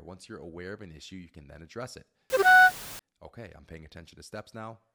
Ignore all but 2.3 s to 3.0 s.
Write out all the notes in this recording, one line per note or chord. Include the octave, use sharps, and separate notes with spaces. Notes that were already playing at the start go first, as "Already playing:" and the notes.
C5
G4
F#5